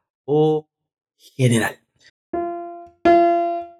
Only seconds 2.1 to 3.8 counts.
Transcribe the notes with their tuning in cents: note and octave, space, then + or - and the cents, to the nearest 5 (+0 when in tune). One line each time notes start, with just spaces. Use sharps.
F4 -25
F4 -35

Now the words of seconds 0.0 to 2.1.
o general.